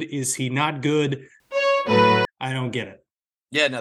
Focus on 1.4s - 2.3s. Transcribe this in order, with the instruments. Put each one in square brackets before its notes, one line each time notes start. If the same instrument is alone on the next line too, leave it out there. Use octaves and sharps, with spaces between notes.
[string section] C#5
A2 F#3 A3 B4